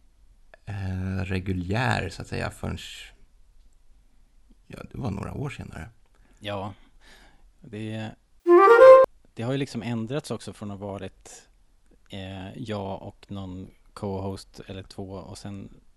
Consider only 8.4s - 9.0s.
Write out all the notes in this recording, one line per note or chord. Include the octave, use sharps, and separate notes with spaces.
F4
G4
A#4
C5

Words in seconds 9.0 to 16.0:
det har ju liksom ändrats också från att ha varit eh, jag och någon co-host eller två och sen